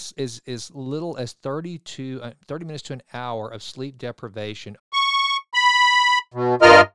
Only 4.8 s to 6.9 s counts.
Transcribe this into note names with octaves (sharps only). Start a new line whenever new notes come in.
C#6
B5
B2
G2 F4 A#4 D#5 F6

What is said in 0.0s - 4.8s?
as, as little as 30 to uh, 30 minutes to an hour of sleep deprivation